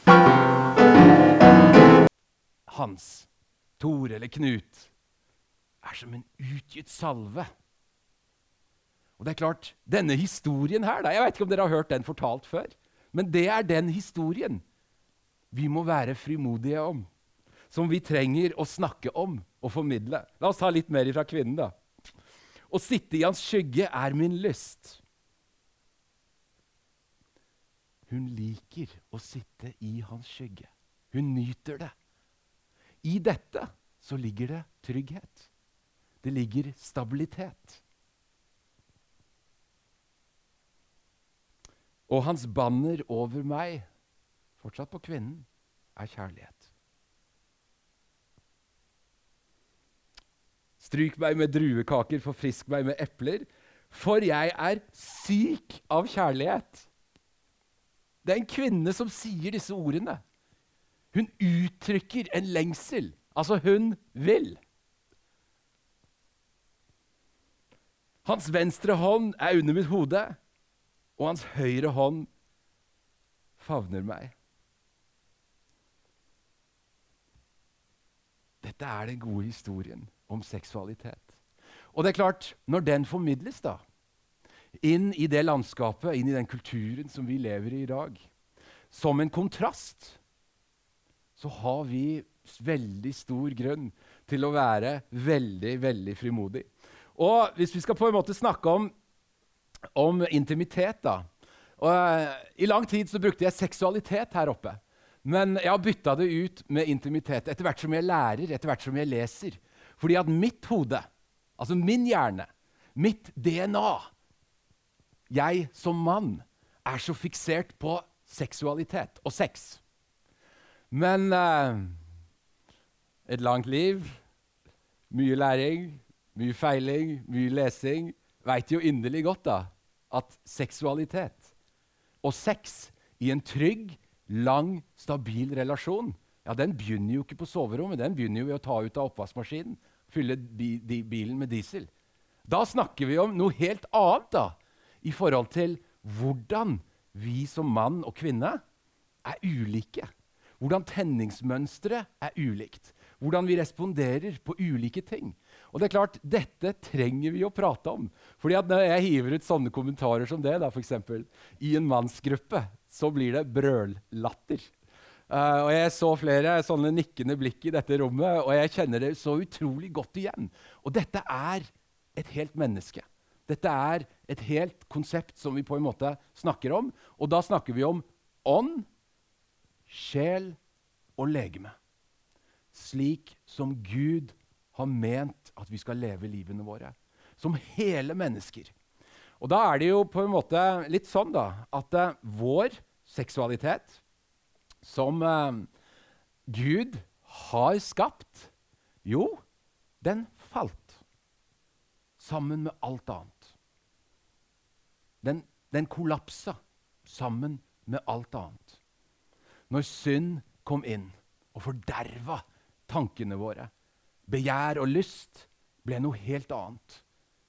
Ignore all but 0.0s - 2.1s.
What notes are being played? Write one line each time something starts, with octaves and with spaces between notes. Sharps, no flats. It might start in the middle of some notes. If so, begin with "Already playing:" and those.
F3 B4 G5 C#6 F6
C3
G#3 B3 A4
G#2 D3 F3
F#2 B2 E3 B3 D#4
C3 E3 G#3 A3 B3 C4